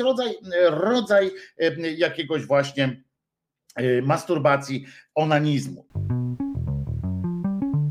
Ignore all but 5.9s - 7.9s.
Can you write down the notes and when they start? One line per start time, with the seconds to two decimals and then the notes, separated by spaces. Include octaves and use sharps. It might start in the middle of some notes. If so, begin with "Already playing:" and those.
5.95 G1
6.10 B2
6.40 C#4
6.55 E1
6.67 C#2
6.87 D#1
7.03 F#2
7.24 F3
7.44 G3
7.62 C#4
7.73 D3